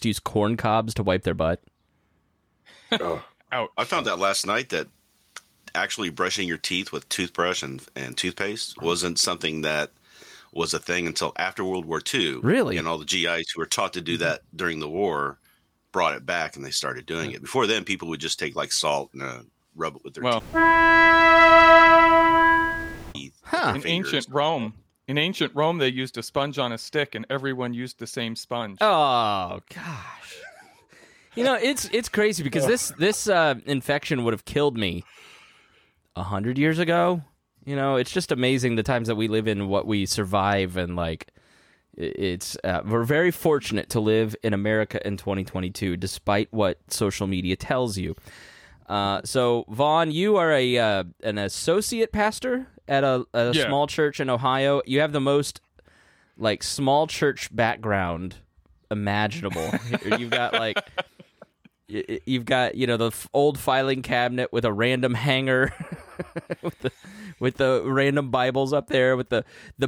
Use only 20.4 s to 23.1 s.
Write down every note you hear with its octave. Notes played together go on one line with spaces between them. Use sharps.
E4 E5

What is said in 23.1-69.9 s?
teeth. Huh. In ancient Rome, in ancient Rome, they used a sponge on a stick, and everyone used the same sponge. Oh gosh. You know, it's it's crazy because this this uh, infection would have killed me a hundred years ago. You know, it's just amazing the times that we live in, what we survive, and like i- it's uh, we're very fortunate to live in America in 2022, despite what social media tells you. Uh, so, Vaughn, you are a uh, an associate pastor at a, a Yeah. small church in Ohio. You have the most like small church background imaginable. you've got like you've got you know the f- old filing cabinet with a random hanger with the with the random Bibles up there with the the